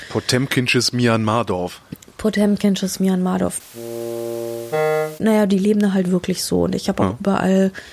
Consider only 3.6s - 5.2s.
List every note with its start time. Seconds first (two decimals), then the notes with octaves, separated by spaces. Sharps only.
3.76 A#2
4.72 D#3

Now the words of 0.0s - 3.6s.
Potemkinsches Myanmar-Dorf. Potemkinsches Myanmar-Dorf.